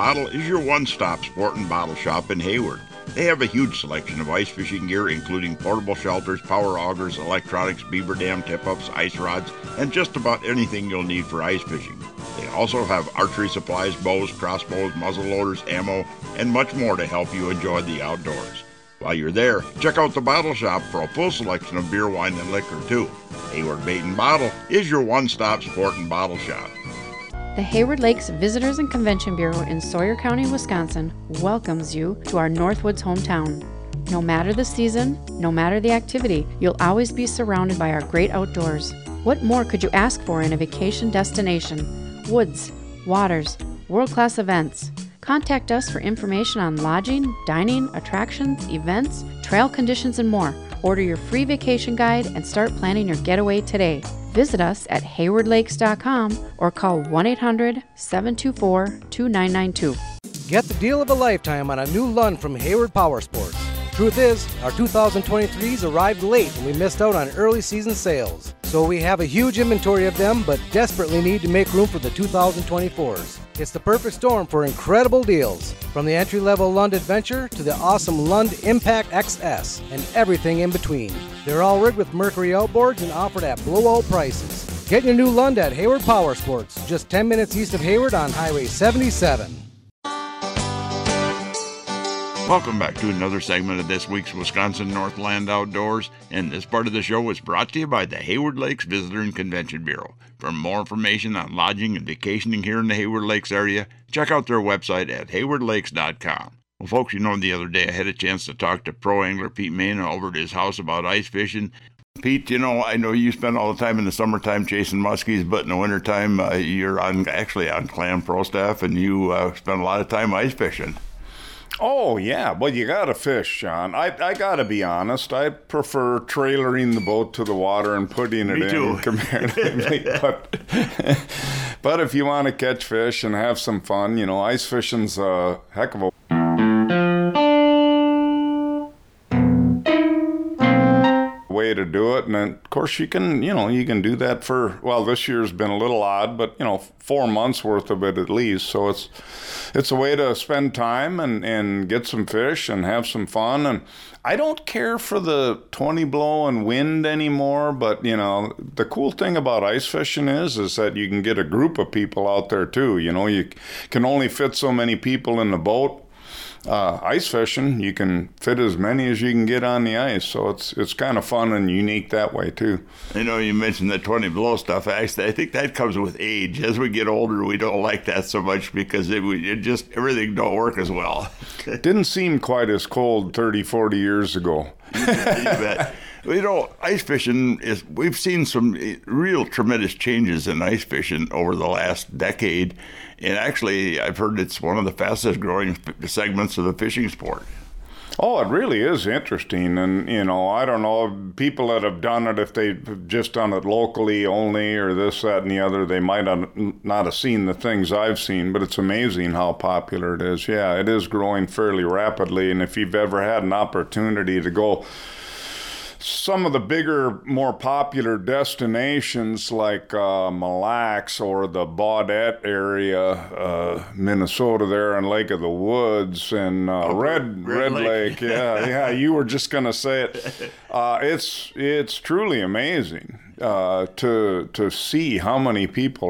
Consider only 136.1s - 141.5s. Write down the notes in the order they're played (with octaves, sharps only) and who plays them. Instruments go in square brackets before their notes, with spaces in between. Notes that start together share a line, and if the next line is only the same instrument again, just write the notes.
[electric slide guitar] E2
A2
F3
D4
[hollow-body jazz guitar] F2 B2
D#4 E4 D#5
[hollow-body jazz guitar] B1 A#3 C6 [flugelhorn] C4
[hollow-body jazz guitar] A#5